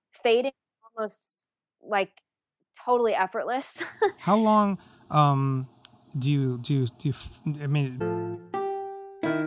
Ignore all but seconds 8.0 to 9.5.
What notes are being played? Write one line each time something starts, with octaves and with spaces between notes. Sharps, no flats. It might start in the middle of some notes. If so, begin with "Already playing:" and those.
Already playing: A2 F3 A4
G4
D#3 E4